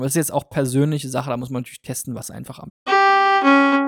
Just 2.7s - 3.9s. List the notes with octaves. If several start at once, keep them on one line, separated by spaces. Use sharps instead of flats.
G4
C#4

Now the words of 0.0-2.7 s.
Aber es ist jetzt auch persönliche Sache, da muss man natürlich testen, was einfach am